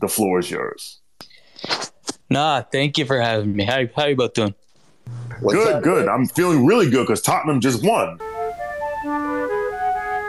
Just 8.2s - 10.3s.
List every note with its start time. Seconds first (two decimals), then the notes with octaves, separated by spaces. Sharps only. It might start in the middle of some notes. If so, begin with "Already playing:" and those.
Already playing: A4
8.34 F5
8.57 D5
8.80 A5
9.03 D4
9.25 B4
9.48 G#4
9.71 F#5
9.93 G#4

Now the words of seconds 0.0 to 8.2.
The floor is yours. Nah, thank you for having me. How, how you both doing? What's good, up, good. Man? I'm feeling really good because Tottenham just won.